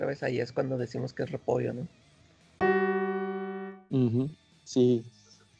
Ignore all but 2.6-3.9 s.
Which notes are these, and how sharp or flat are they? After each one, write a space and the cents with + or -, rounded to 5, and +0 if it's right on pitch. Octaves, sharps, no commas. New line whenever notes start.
G3 -15 F#4 +15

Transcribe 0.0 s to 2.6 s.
vez, ahí es cuando decimos que es repollo, ¿no?